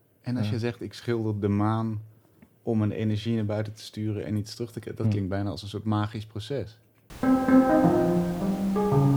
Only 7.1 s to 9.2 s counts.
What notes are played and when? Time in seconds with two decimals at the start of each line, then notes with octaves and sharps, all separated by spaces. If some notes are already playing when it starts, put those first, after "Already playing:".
7.23 C4
7.49 C4
7.69 D#4
7.84 F3
8.41 G3
8.76 G#4
8.92 C#3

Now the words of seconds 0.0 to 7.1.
En als je zegt, ik schilder de maan om een energie naar buiten te sturen en iets terug te krijgen, dat klinkt bijna als een soort magisch proces.